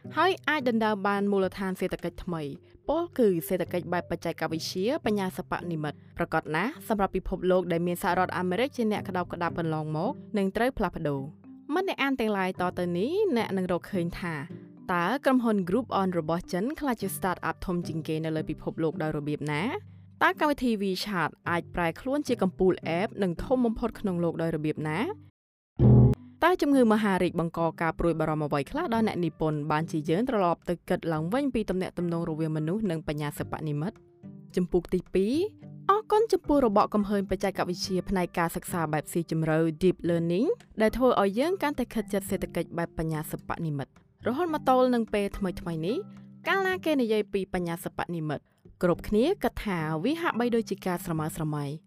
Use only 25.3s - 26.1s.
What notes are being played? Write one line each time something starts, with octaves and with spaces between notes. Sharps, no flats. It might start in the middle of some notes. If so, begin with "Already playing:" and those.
C#2 B2 G#3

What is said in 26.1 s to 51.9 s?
តើជំងឺមហារីកបង្កការព្រួយបារម្ភអ្វីខ្លះដល់អ្នកនិពន្ធបានជាយើងត្រឡប់ទៅគិតឡើងវិញពីទំនាក់ទំនងរវាងមនុស្សនិងបញ្ញាសិប្បនិម្មិត ចំពុកទី2អរគុណចំពោះរបបកំហើញបច្ចេកវិទ្យាផ្នែកការសិក្សាបែបស៊ីជម្រៅ Deep Learning ដែលធ្វើឲ្យយើងកាន់តែខិតជិតសេដ្ឋកិច្ចបែបបញ្ញាសិប្បនិម្មិតរហូតមកទល់នឹងពេលថ្មីថ្មីនេះកាលណាគេនិយាយពីបញ្ញាសិប្បនិម្មិតគ្រប់គ្នាគិតថាវាហាក់បីដូចជាការស្រមើស្រមៃ